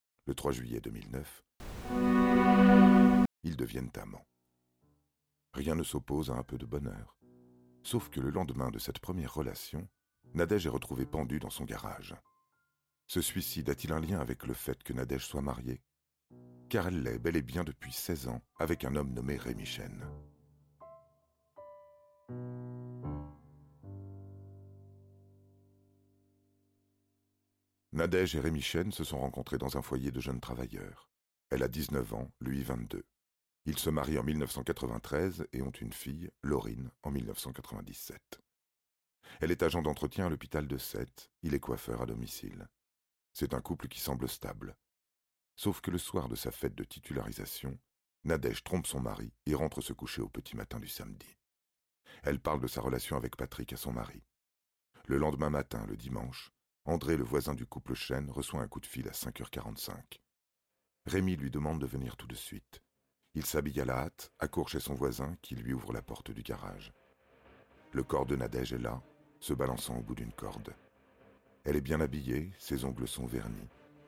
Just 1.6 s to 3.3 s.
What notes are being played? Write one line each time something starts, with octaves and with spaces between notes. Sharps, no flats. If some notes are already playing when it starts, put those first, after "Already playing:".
G3 B3 F#4